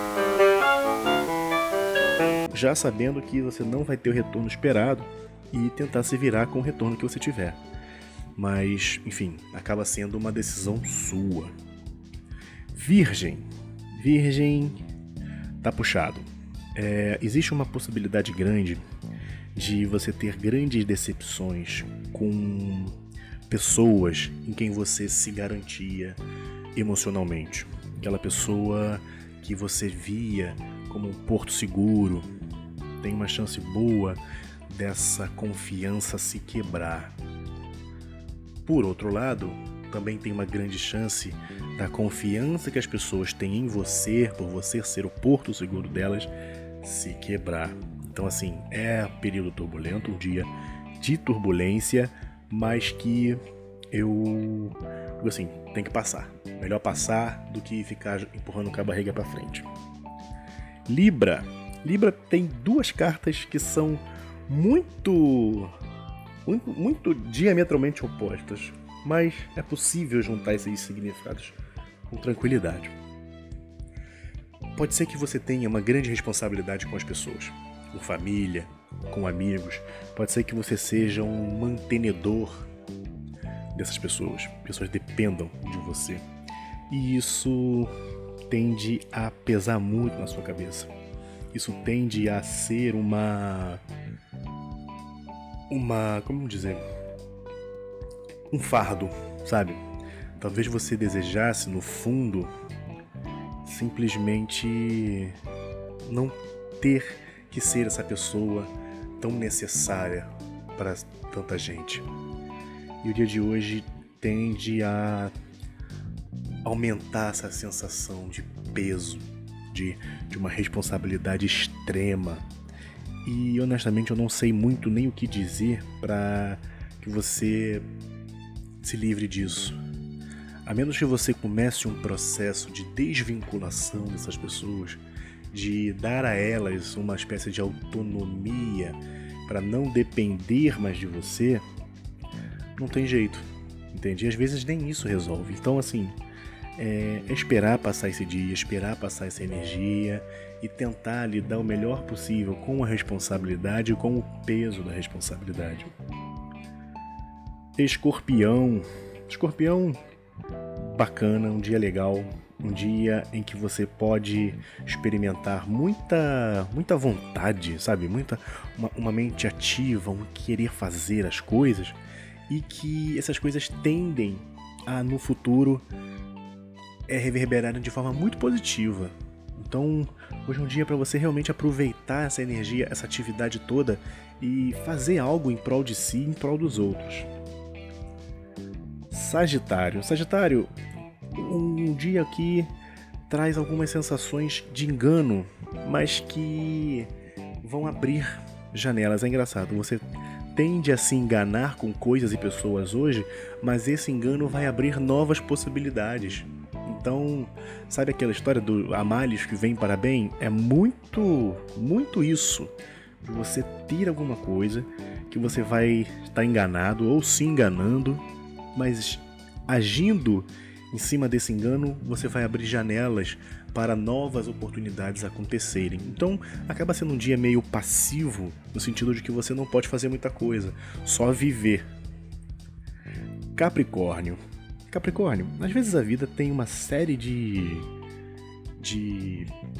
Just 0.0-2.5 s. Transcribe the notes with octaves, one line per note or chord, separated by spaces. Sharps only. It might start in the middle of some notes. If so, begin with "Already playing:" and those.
Already playing: G#2
G3
G3
C#4 F5
A2
D2 F5
E3
E4 D5
G3
D2 C#5
E3